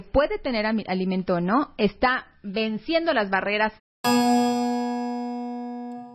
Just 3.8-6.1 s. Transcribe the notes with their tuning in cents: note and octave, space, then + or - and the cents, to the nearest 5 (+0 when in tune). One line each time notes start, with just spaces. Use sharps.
B3 -30 G#5 +0